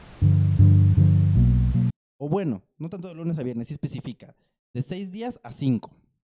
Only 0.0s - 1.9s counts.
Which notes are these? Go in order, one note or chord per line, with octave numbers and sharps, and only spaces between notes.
G2 D3 F3
G2 D3 F3
G2 D3 F3
B1 B2 F#3 A#3
B2 F#3 A#3